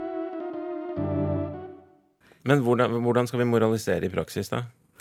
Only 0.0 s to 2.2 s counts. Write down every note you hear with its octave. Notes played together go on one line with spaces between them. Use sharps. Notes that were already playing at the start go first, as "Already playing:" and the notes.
Already playing: E4 F#4
E4
D#4 F4
D#4 F4
D#4
F#2 D3 G3 D4 E4
F#4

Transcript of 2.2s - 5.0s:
Men hvordan, hvordan skal vi moralisere i praksis, da?